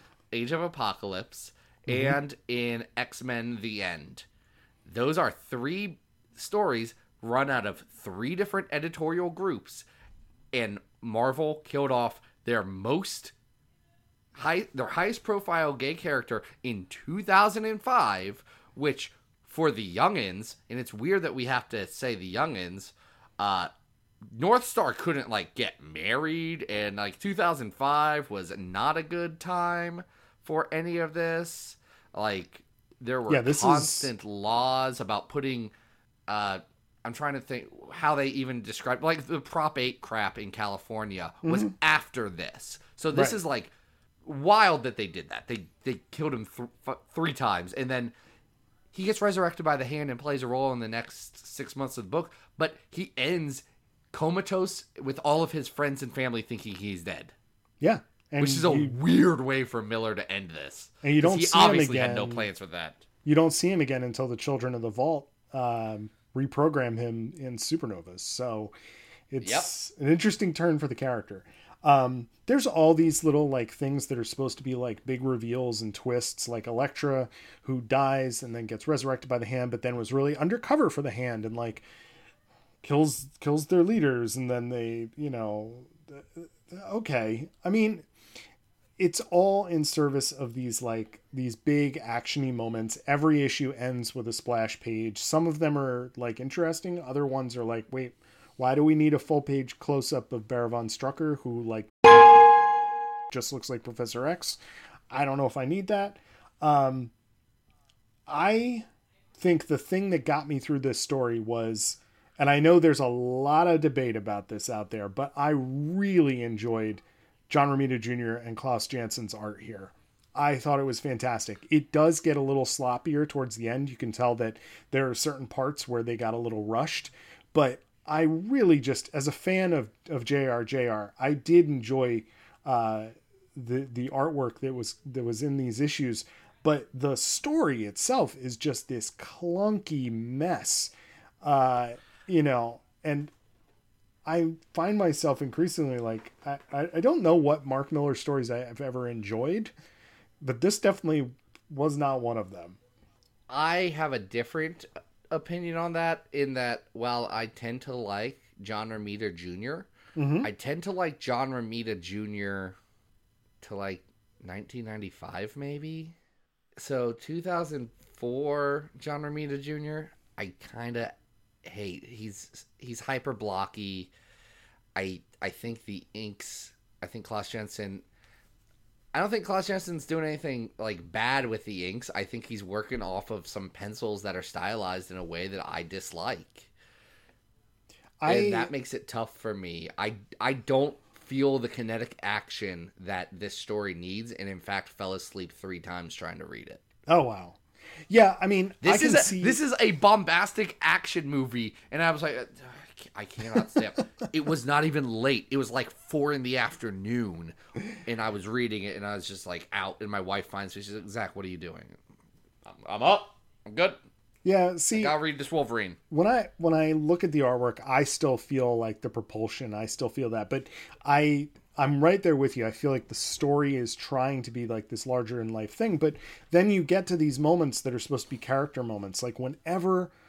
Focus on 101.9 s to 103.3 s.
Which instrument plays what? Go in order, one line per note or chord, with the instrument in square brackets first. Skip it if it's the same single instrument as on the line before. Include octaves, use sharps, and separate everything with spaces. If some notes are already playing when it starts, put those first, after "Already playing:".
[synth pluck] A#4 C6 G#6 [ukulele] G#5